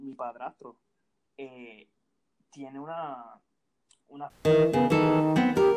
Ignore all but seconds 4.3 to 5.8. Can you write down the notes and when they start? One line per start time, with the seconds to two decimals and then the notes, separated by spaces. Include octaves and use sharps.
4.45 D#3 E3
4.73 C#3 B3
4.90 D#3 E3 A4
5.36 B3 C4
5.57 G4 A#4